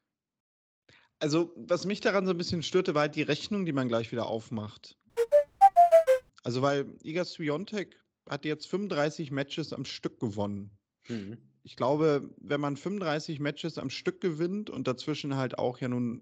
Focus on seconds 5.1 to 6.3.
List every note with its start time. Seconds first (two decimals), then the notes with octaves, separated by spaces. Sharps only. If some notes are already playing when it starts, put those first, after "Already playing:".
5.17 A#4
5.32 D5
5.61 G5
5.76 F5
5.92 E5
6.07 C5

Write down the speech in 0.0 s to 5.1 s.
Also, was mich daran so ein bisschen störte, war halt die Rechnung, die man gleich wieder aufmacht.